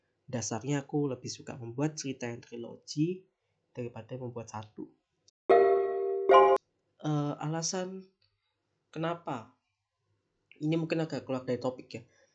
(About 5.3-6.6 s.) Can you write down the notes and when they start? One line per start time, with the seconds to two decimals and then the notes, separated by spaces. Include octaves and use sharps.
5.50 G4 A#4 F5
6.29 G4 C5 F5 G#5 C6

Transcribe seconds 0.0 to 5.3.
dasarnya aku lebih suka membuat cerita yang trilogi daripada membuat satu.